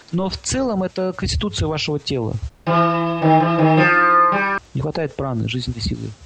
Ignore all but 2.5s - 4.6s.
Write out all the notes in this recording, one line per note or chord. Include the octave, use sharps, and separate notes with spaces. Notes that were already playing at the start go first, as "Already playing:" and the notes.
E3
D#3
E3
D#3
F3
G3